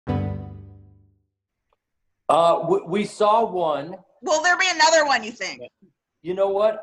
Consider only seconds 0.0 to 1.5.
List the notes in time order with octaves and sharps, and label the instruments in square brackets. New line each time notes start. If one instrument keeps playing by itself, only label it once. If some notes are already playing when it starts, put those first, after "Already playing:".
[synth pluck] D2 G2 D3 B3